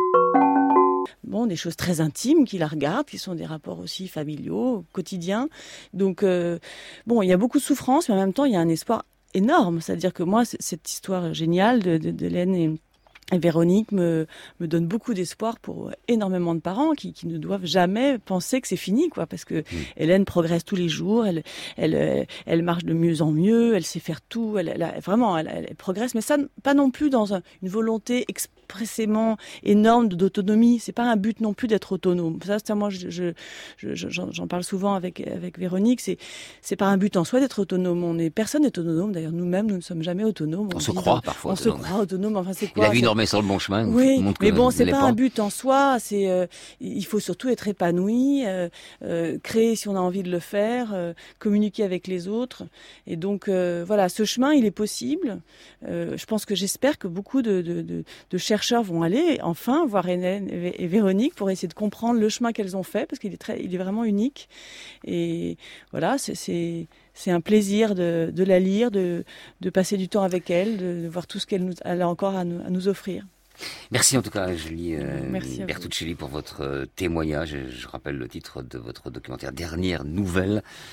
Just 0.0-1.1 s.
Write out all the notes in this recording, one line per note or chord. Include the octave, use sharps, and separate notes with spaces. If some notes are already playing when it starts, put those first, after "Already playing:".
Already playing: F#4
B4 C#6
C#4 F#5
A5
C#4
A5
F#4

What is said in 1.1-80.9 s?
bon des choses très intimes qui la regardent qui sont des rapports aussi familiaux quotidiens. Donc euh, bon il y a beaucoup de souffrance mais en même temps il y a un espoir énorme. C'est-à-dire que moi cette histoire géniale de de, de et et Véronique me, me donne beaucoup d'espoir pour énormément de parents qui, qui ne doivent jamais penser que c'est fini, quoi, parce que Hélène progresse tous les jours, elle, elle, euh, elle marche de mieux en mieux, elle sait faire tout, elle, elle vraiment, elle, elle progresse, mais ça, pas non plus dans un- une volonté expressément énorme d'autonomie. C'est pas un but non plus d'être autonome. Ça, c'est moi, je, je, je- je- j'en j'en parle souvent avec avec Véronique. C'est c'est pas un but en soi d'être autonome. On est personne n'est autonome. D'ailleurs, nous-mêmes, nous ne sommes jamais autonomes. On se croit parfois On se croit autonome. Enfin, c'est quoi la vie remet sur le bon chemin. oui, mais bon, c'est pas, un but en soi. C'est, euh, il faut surtout être épanoui, euh, euh, créer si on a envie de le faire, euh, communiquer avec les autres. Et donc, euh, voilà, ce chemin, il est possible. Euh, je pense que j'espère que beaucoup de, de, de, de chercheurs vont aller enfin voir Hélène et Véronique pour essayer de comprendre le chemin qu'elles ont fait, parce qu'il est très, il est vraiment unique. Et voilà, c'est, c'est, un plaisir de, de la lire, de, de passer du temps avec elle, de, de voir tout ce qu'elle a encore à nous, à nous offrir. Merci en tout cas, Julie euh, Merci à vous. Bertuccelli, pour votre euh, témoignage. Je rappelle le titre de votre documentaire Dernière nouvelle